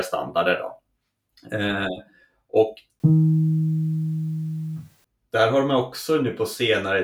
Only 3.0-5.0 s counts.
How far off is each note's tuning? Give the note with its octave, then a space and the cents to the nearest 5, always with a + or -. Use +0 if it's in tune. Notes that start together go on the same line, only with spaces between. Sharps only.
D#3 +30